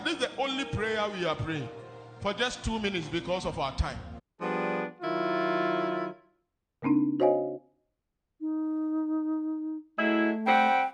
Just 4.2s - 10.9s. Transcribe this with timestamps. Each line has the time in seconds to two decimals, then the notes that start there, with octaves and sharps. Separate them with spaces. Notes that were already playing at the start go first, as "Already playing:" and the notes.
4.41 F3 G3 B3 D4 G#4
5.01 D#3 F#3 E4 F4
6.82 C#3 A#3 C4 D4 D#4
7.20 F#4 C5 C#5 D#5 F5 G#5
8.41 D#4
9.98 F#3 G#3 A3 E4
10.47 G3 C4 F#5 G5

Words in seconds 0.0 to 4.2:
This is the only prayer we are praying for just two minutes because of our time.